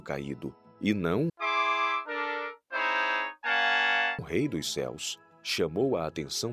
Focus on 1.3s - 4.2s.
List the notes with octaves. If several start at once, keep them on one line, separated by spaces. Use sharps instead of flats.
E4 G#4 E5 C6 D6
D4 A4 A#4
C4 D#4 E4 G#4 C5 C#5
A#3 C#4 F5 F#5 G#5 A5